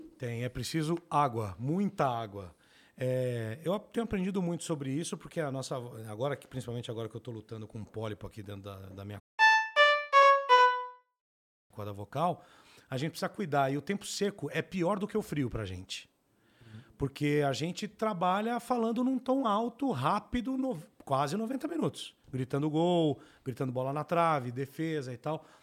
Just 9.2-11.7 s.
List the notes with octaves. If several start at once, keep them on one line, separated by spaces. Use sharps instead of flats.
A5
D5
C#5
B4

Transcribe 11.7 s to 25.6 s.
corda vocal, a gente precisa cuidar. E o tempo seco é pior do que o frio pra gente. Porque a gente trabalha falando num tom alto, rápido, no- quase 90 minutos. Gritando gol, gritando bola na trave, defesa e tal.